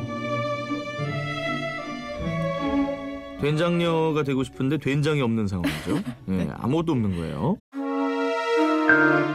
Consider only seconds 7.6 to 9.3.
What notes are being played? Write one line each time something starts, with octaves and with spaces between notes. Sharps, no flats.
C#4 A#4 E5
D#4 F4
D3 F6 G6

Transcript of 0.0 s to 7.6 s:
된장녀가 되고 싶은데 된장이 없는 상황이죠. 예, 아무것도 없는 거예요.